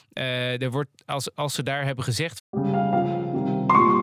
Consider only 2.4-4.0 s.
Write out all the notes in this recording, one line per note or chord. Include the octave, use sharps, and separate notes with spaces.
C#3 G3
F5
C#3 F3 F5
C3 D#3 G3
C6
A#2 G3 C#6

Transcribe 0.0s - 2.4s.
eh, er wordt, als, als ze daar hebben gezegd